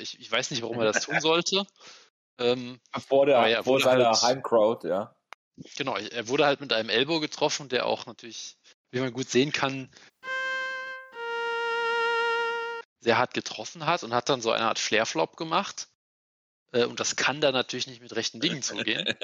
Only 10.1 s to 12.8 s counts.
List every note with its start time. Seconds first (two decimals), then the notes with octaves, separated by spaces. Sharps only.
10.25 C5
11.17 A#4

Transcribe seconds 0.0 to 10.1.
Ich, ich weiß nicht, warum er das tun sollte. Ähm, Vor, der, ja, vor seiner halt- Heimcrowd, ja. Genau, er wurde halt mit einem Elbow getroffen, der auch natürlich, wie man gut sehen kann,